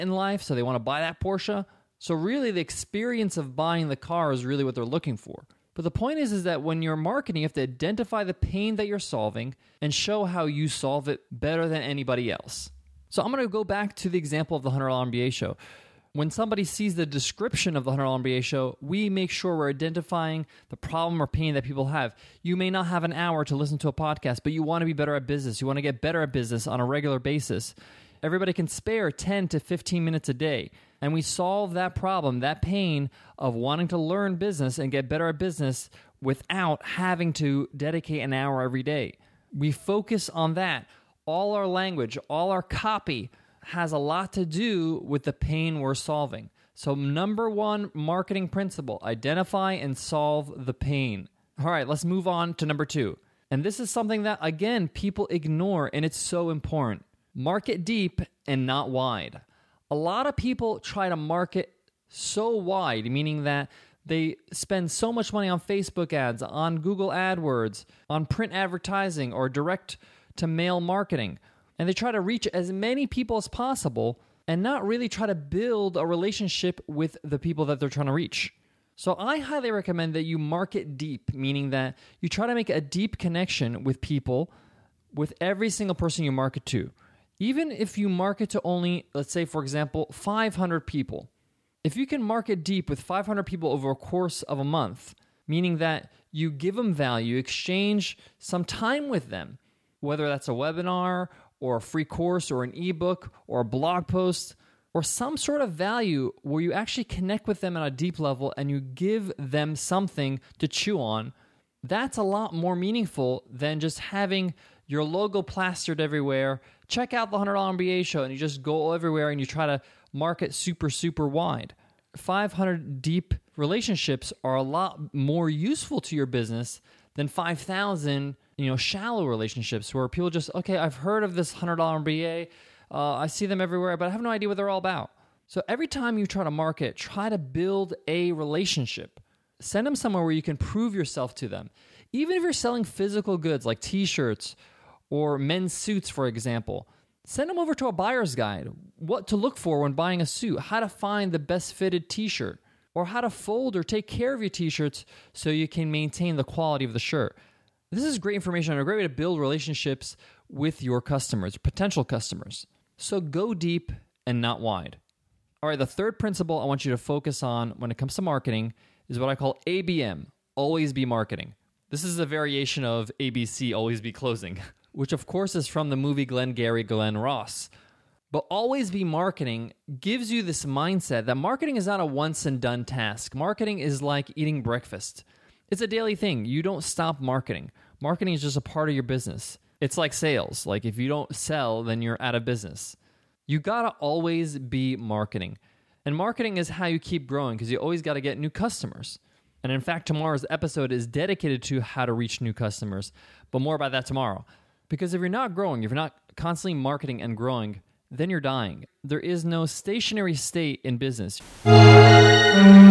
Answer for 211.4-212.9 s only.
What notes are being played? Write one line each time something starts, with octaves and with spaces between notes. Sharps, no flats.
A2 G#4 F5 C7
F#6 A#6
G3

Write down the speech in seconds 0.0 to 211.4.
in life, so they want to buy that Porsche. So really the experience of buying the car is really what they're looking for. But the point is is that when you're marketing, you have to identify the pain that you're solving and show how you solve it better than anybody else. So I'm going to go back to the example of the $100 MBA show. When somebody sees the description of the $100 MBA show, we make sure we're identifying the problem or pain that people have. You may not have an hour to listen to a podcast, but you want to be better at business. You want to get better at business on a regular basis. Everybody can spare 10 to 15 minutes a day. And we solve that problem, that pain of wanting to learn business and get better at business without having to dedicate an hour every day. We focus on that. All our language, all our copy, has a lot to do with the pain we're solving. So, number one marketing principle identify and solve the pain. All right, let's move on to number two. And this is something that, again, people ignore, and it's so important. Market deep and not wide. A lot of people try to market so wide, meaning that they spend so much money on Facebook ads, on Google AdWords, on print advertising, or direct to mail marketing. And they try to reach as many people as possible and not really try to build a relationship with the people that they're trying to reach. So I highly recommend that you market deep, meaning that you try to make a deep connection with people with every single person you market to. Even if you market to only, let's say, for example, 500 people, if you can market deep with 500 people over a course of a month, meaning that you give them value, exchange some time with them, whether that's a webinar or a free course or an ebook or a blog post or some sort of value where you actually connect with them at a deep level and you give them something to chew on, that's a lot more meaningful than just having your logo plastered everywhere. Check out the $100 MBA show and you just go everywhere and you try to market super, super wide. 500 deep relationships are a lot more useful to your business than 5,000, you know, shallow relationships where people just, okay, I've heard of this $100 MBA. Uh, I see them everywhere, but I have no idea what they're all about. So every time you try to market, try to build a relationship. Send them somewhere where you can prove yourself to them. Even if you're selling physical goods like t shirts or men's suits, for example, Send them over to a buyer's guide. What to look for when buying a suit, how to find the best fitted t shirt, or how to fold or take care of your t shirts so you can maintain the quality of the shirt. This is great information and a great way to build relationships with your customers, potential customers. So go deep and not wide. All right, the third principle I want you to focus on when it comes to marketing is what I call ABM always be marketing. This is a variation of ABC always be closing. which of course is from the movie Glengarry Glen Ross. But always be marketing gives you this mindset that marketing is not a once and done task. Marketing is like eating breakfast. It's a daily thing. You don't stop marketing. Marketing is just a part of your business. It's like sales. Like if you don't sell, then you're out of business. You got to always be marketing. And marketing is how you keep growing because you always got to get new customers. And in fact, tomorrow's episode is dedicated to how to reach new customers, but more about that tomorrow. Because if you're not growing, if you're not constantly marketing and growing, then you're dying. There is no stationary state in business.